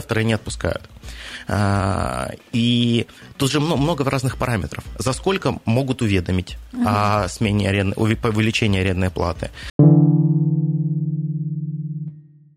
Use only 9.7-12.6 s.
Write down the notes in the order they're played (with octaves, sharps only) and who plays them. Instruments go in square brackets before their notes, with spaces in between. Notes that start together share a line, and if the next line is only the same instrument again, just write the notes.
[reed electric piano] D3 E3